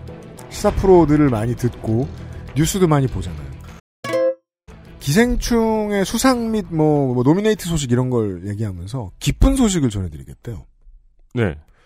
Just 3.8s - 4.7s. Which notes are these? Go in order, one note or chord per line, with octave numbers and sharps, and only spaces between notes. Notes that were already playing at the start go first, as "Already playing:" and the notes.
E4 C5 C#5